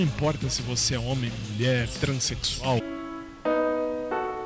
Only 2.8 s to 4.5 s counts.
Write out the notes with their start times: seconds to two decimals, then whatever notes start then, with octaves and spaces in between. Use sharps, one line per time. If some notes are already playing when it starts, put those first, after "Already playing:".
Already playing: C#4 E4
3.45 B3 D#4
4.11 F#4 A4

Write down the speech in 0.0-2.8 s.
importa se você é homem, mulher, transexual,